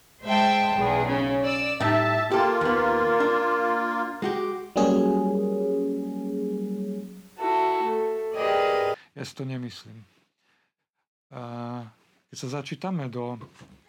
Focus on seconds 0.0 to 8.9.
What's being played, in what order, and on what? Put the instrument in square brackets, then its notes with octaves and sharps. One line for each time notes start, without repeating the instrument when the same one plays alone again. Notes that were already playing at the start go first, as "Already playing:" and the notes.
[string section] G#3 C5 E5 G5 A5
B1 E2 G#4
C#3 C#4
D5 E6
[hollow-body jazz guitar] A2 G3 D#4 [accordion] E5 A5
[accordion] A#3 F4 [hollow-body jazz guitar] G4 A4
[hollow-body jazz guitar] D#2 B3
D4
G#3 F#4 G4
[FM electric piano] F#3 G3 A#3 C#4 G#4
[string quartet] E4 F#4 A4
A3
G4 G#4 A#4 B4 D5 D#5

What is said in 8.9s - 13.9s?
Ja si to nemyslím. A keď sa začítame do